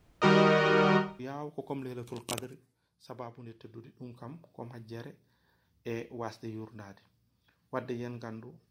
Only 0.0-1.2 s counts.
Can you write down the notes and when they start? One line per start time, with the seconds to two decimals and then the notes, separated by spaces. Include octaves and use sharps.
0.22 D#3 G3 F#4 A#4 D#5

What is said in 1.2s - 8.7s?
yaw ko comme lelatul qadre sababu nde teddude ɗum kam ko majjere e wasde yurdade wadde yen gandu